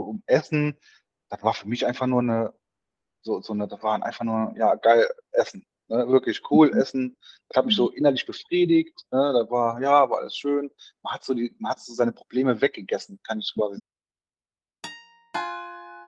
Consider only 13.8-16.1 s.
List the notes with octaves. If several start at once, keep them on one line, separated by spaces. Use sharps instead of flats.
A#5
F4 G#5 F#6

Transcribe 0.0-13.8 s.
um Essen, das war für mich einfach nur eine, so, so eine, das waren einfach nur, ja, geil Essen. Ne, wirklich cool mhm. essen. Das hat mich so mhm. innerlich befriedigt. Ne, da war, ja, war alles schön. Man hat so die, man hat so seine Probleme weggegessen, kann ich quasi